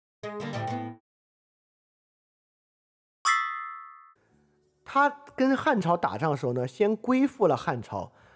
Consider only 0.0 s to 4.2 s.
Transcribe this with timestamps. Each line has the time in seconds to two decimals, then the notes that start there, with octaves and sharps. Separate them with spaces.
0.23 G#3
0.40 D3 G3 A#3
0.53 D2 A2 G3
0.67 A2 B3
3.25 C#6 D#6 E6 A6 B6 C7